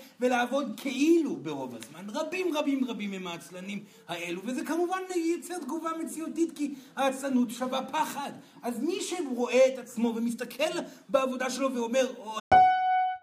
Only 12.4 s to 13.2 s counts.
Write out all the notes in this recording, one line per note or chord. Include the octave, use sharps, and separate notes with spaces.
F#5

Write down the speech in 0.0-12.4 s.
ולעבוד כאילו ברוב הזמן. רבים רבים רבים הם העצלנים האלו, וזה כמובן ייצר תגובה מציאותית, כי העצלנות שווה פחד. אז מי שרואה את עצמו ומסתכל בעבודה שלו ואומר, או,